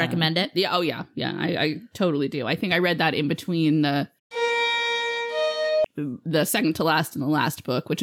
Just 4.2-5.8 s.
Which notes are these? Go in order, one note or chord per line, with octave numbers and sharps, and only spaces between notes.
A#4
D#5